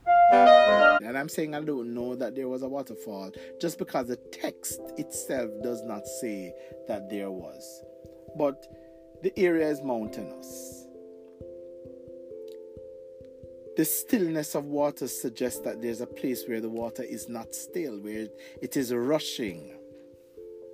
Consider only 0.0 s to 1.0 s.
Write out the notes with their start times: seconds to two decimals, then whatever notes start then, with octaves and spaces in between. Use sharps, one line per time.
0.07 F5
0.31 G3 B3
0.46 D#5
0.67 F2 G#3
0.80 D4 F5 F6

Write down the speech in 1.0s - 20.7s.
And I'm saying I don't know that there was a waterfall just because the text itself does not say that there was. But the area is mountainous. The stillness of water suggests that there's a place where the water is not still, where it is rushing.